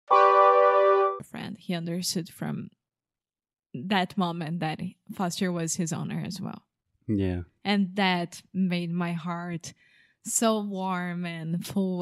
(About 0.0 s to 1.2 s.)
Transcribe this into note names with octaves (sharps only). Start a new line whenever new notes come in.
G4 B4 D5 G5 B5 C#6 D6